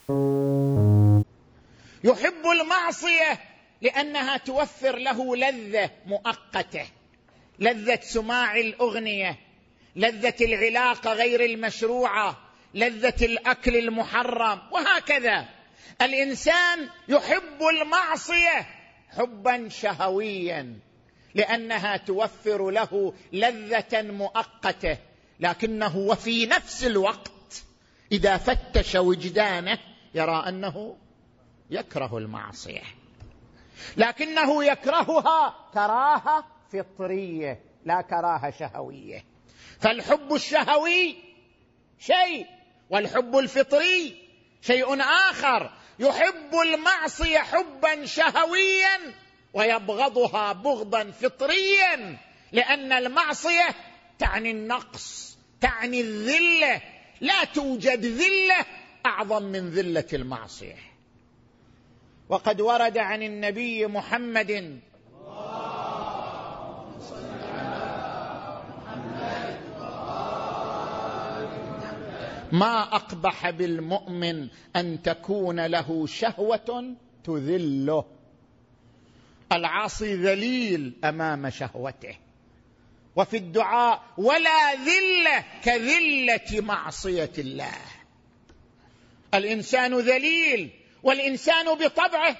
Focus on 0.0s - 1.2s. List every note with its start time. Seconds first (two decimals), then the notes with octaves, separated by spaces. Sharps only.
0.09 C#3
0.76 G#2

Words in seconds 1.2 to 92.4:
يحب المعصية لأنها توفر له لذة مؤقتة. لذة سماع الأغنية لذة العلاقة غير المشروعة لذة الأكل المحرم وهكذا. الإنسان يحب المعصية حبا شهويا لأنها توفر له لذة مؤقتة لكنه وفي نفس الوقت إذا فتش وجدانه يرى أنه يكره المعصية. لكنه يكرهها كراهة فطرية لا كراهة شهوية. فالحب الشهوي شيء والحب الفطري شيء آخر. يحب المعصية حبا شهويا ويبغضها بغضا فطريا لأن المعصية تعني النقص تعني الذلة. لا توجد ذلة أعظم من ذلة المعصية. وقد ورد عن النبي محمد. ما أقبح بالمؤمن أن تكون له شهوة تذله. العاصي ذليل أمام شهوته. وفي الدعاء ولا ذلة كذلة معصية الله. الإنسان ذليل والإنسان بطبعه